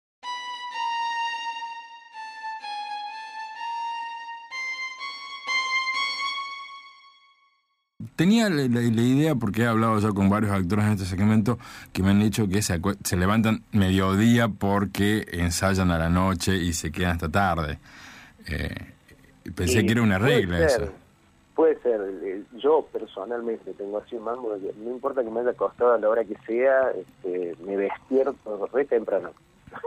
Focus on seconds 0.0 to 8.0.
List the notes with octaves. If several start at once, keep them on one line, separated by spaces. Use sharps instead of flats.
B5
A#5
A5
G#5
A5
A#5
C6
C#6
C6
C#6